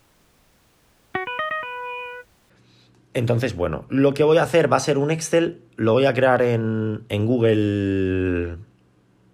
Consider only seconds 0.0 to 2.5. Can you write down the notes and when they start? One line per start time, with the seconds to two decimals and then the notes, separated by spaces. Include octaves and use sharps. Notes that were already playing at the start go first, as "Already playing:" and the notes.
1.15 F#4
1.27 B4
1.39 D#5
1.51 D#5
1.63 B4